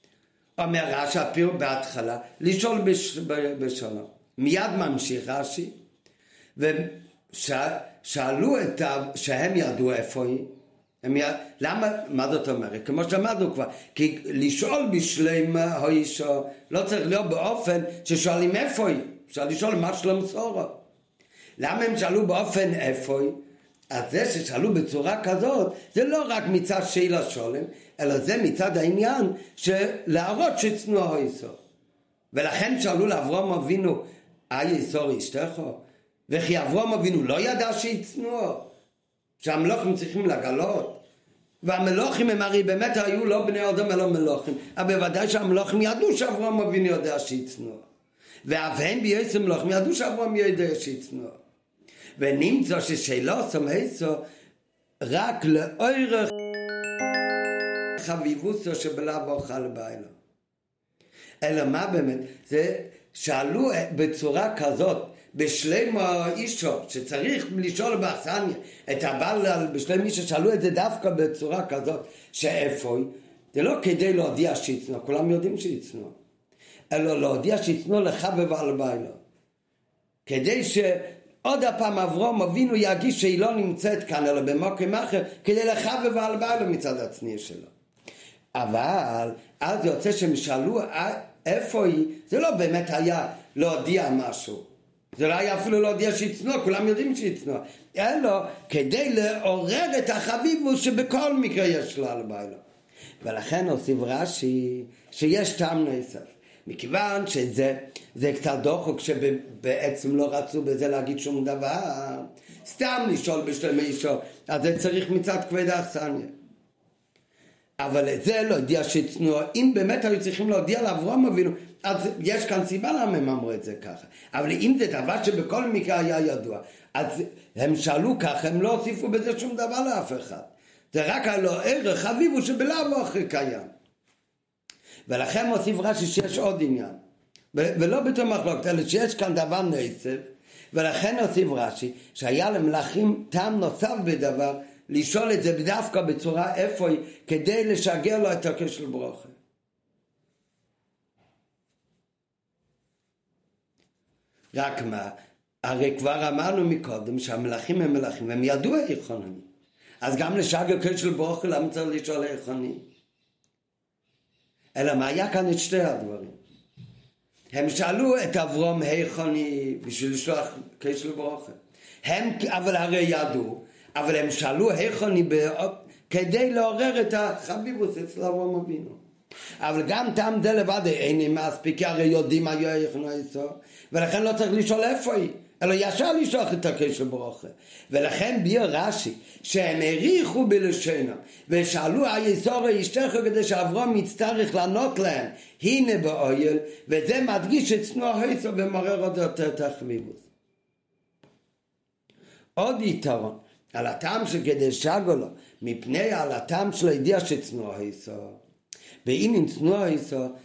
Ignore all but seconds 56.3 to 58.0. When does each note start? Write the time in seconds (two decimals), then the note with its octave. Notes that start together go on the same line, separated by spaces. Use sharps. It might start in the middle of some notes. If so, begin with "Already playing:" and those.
Already playing: G#3 F#7
56.39 C#7
56.54 A6
56.69 F#6
56.84 E7
56.99 G#3 C4 C7
57.14 A6
57.30 F#6
57.45 E7
57.60 A6
57.75 F#6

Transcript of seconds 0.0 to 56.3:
אומר רש"י הפיר בהתחלה, לשאול בש... בשלום. מיד ממשיך רש"י, ושאלו את, שהם ידעו איפה היא, הם י... למה, מה זאת אומרת? כמו שאמרנו כבר, כי לשאול בשלם האישו לא צריך להיות באופן ששואלים איפה היא, אפשר לשאול מה שלום סורו. למה הם שאלו באופן איפה היא? אז זה ששאלו בצורה כזאת, זה לא רק מצד שאלה שולם, אלא זה מצד העניין של להראות שצנוע איסו. ולכן שאלו לאברום אבינו, אי איסור אשתךו? וכי אברום אבינו לא ידע שהיא צנוע? שהמלוכים צריכים לגלות. והמלוכים הם הרי באמת היו לא בני אדם אלא מלוכים, אבל בוודאי שהמלוכים ידעו שאברהם אבינו יודע שיצנוע. ואף הם ביועץ המלוכים ידעו שאברהם יודע שיצנוע. ונמצא ששאלו סומסו רק לאורך